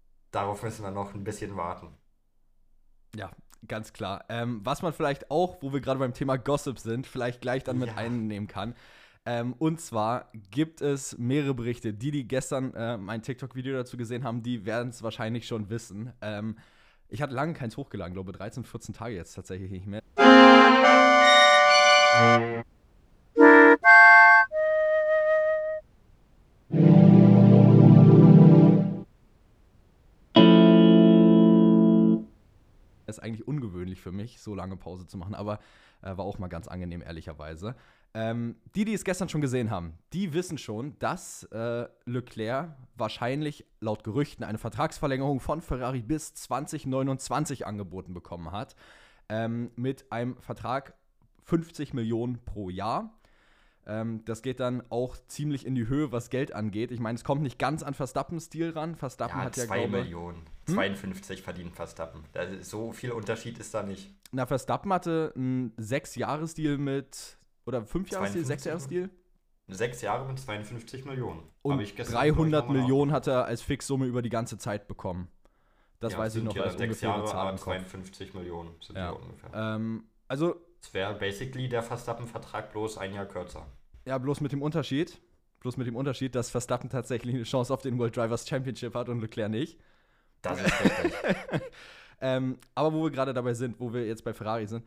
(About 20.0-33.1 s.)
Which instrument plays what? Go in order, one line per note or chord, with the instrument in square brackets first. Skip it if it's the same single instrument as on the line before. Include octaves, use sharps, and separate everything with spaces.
[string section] A#3 C4 [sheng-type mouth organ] G#4 F5
[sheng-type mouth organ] D5 F#5 C6
[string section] A#6
D6 F#6
A#2
[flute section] D4 E4 A#4
F5 A5 C#6 G6
D#5
[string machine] A#2 D3 E3 G3
[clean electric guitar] F3 A3 C#4 E4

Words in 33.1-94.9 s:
Ist eigentlich ungewöhnlich für mich, so lange Pause zu machen, aber äh, war auch mal ganz angenehm, ehrlicherweise. Ähm, die, die es gestern schon gesehen haben, die wissen schon, dass äh, Leclerc wahrscheinlich laut Gerüchten eine Vertragsverlängerung von Ferrari bis 2029 angeboten bekommen hat. Ähm, mit einem Vertrag 50 Millionen pro Jahr. Ähm, das geht dann auch ziemlich in die Höhe, was Geld angeht. Ich meine, es kommt nicht ganz an Verstappens Stil ran. Verstappen ja, hat ja, 2 Millionen. Hm? 52 verdient Verstappen. Ist, so viel Unterschied ist da nicht. Na, Verstappen hatte einen 6-Jahres-Deal mit, oder 5-Jahres-Deal, 6-Jahres-Deal? Sechs Jahre mit 52 Millionen. Und 300 Millionen hat er als Fixsumme über die ganze Zeit bekommen. Das ja, weiß ich noch als ungefähre Zahl 52 Millionen sind ja. ungefähr. Ähm, also es wäre basically der Verstappen-Vertrag bloß ein Jahr kürzer. Ja, bloß mit dem Unterschied, bloß mit dem Unterschied, dass Verstappen tatsächlich eine Chance auf den World Drivers Championship hat und Leclerc nicht. Das ist richtig. ähm, aber wo wir gerade dabei sind, wo wir jetzt bei Ferrari sind,